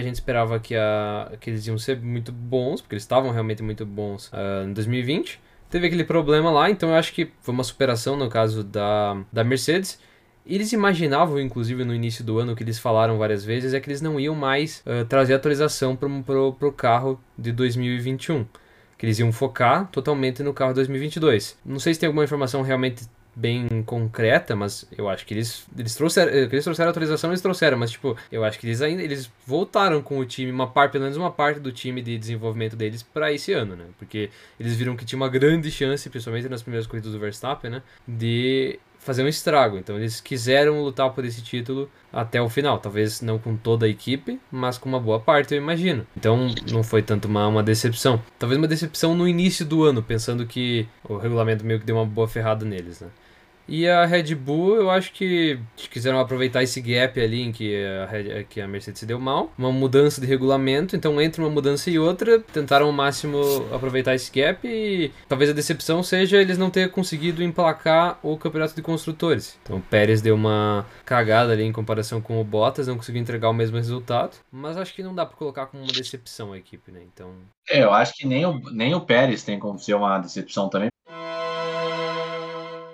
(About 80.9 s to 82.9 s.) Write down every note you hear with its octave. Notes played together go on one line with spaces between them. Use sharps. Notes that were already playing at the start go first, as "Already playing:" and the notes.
E3 E4 B4 E5 C6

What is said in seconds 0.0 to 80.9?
A gente esperava que, a, que eles iam ser muito bons, porque eles estavam realmente muito bons ah, em 2020. Teve aquele problema lá, então eu acho que foi uma superação no caso da, da Mercedes. Eles imaginavam, inclusive no início do ano, que eles falaram várias vezes, é que eles não iam mais ah, trazer atualização para o carro de 2021. Que eles iam focar totalmente no carro 2022. Não sei se tem alguma informação realmente bem concreta, mas eu acho que eles, eles trouxeram, eh, eles trouxeram a atualização, eles trouxeram, mas tipo, eu acho que eles ainda eles voltaram com o time, uma parte, pelo menos uma parte do time de desenvolvimento deles para esse ano, né? Porque eles viram que tinha uma grande chance, principalmente nas primeiras corridas do Verstappen, né, de fazer um estrago. Então eles quiseram lutar por esse título até o final. Talvez não com toda a equipe, mas com uma boa parte, eu imagino. Então não foi tanto uma, uma decepção. Talvez uma decepção no início do ano, pensando que o regulamento meio que deu uma boa ferrada neles, né? E a Red Bull, eu acho que quiseram aproveitar esse gap ali em que a, Red- que a Mercedes deu mal, uma mudança de regulamento, então entre uma mudança e outra, tentaram ao máximo aproveitar esse gap e talvez a decepção seja eles não terem conseguido emplacar o campeonato de construtores. Então o Pérez deu uma cagada ali em comparação com o Bottas, não conseguiu entregar o mesmo resultado, mas acho que não dá pra colocar como uma decepção a equipe, né? Então, É, eu acho que nem o, nem o Pérez tem como ser uma decepção também,